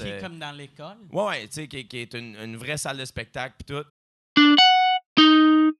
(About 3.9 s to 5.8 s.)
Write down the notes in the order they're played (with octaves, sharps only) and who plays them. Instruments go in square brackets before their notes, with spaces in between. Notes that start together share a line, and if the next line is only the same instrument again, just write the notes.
[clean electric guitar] D4
F#5
D#4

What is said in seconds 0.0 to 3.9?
Qui est euh, comme dans l'école. Ouais, ouais, tu sais, qui, qui est une, une vraie salle de spectacle puis tout.